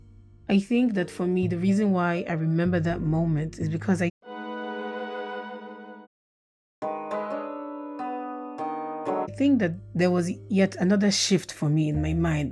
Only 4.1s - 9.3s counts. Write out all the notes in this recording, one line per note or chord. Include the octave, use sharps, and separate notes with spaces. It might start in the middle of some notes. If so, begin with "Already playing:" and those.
G#3 A3 D#4 B4 F#5
D#3 G#3 B4
G#3 B4 D#5 E5
D4 C#5
B3
D#3 D#5
D3 F#3 G#3 C#5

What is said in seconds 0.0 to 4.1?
I think that for me, the reason why I remember that moment is because I